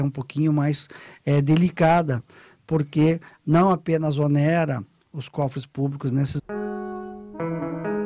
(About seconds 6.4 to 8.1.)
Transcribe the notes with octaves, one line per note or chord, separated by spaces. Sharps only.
G#3 F#4
D#4
E3 E4
D#4
E3 C#4
D#4
G#3 D#4